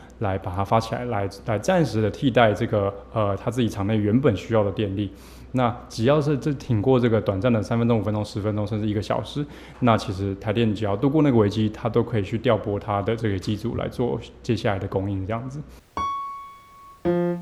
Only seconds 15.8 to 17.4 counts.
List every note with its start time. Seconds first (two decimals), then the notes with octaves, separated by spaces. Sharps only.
15.97 C#6
17.05 F3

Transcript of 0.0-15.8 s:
来把它发起来，来来暂时的替代这个呃它自己厂内原本需要的电力。那只要是这挺过这个短暂的三分钟、五分钟、十分钟，甚至一个小时，那其实台电只要度过那个危机，它都可以去调拨它的这个机组来做接下来的供应，这样子。